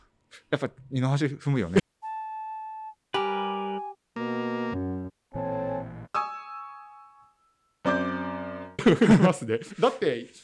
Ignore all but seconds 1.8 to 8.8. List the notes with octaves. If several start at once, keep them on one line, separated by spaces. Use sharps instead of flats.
A5
G3 G4 A#4 B4 G#5
B2 A#3
F#2
A1 A#2 E3 C4 A4 C#5 G#5 A5
G#5 C#6 D#6 E6
F#2 C4 D5 D6 G6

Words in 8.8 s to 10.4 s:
踏みますね。だって